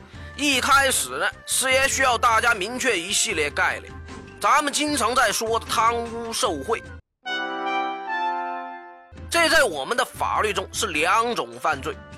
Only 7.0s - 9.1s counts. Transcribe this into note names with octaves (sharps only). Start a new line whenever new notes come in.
G3 C4 E4 G4 F#5
G5
C4 F4 A5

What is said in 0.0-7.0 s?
一开始呢，师爷需要大家明确一系列概念。咱们经常在说贪污受贿，